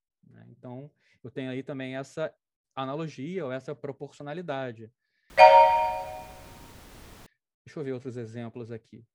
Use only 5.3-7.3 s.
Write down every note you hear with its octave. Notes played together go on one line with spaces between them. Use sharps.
C#5 D#5 F#5 A#5